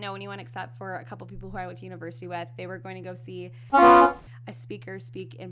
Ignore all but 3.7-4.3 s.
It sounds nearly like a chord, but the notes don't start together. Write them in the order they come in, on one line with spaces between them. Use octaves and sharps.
C#4 F4 B3